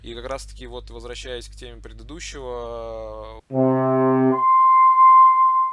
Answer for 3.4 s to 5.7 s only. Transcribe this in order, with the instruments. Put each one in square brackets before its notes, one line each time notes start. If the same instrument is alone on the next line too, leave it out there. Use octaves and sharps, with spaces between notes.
[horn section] C3
C6